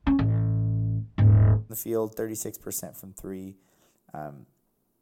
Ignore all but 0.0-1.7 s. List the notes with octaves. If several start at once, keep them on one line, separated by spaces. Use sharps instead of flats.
C#4
A1
D#1 G#2